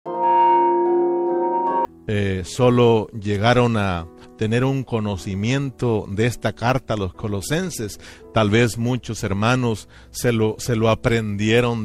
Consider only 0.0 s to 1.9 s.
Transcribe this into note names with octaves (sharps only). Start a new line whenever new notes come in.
F3 A#3 D#4 C6
A#5
G#5
A#5
A#3 C#4 F4
F3 G#3 C#4 F#5
F#3 C4 D#4
G#3 C4 D#4 C#5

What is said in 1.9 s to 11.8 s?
eh, solo llegaron a tener un conocimiento de esta carta a los colosenses. Tal vez muchos hermanos se lo, se lo aprendieron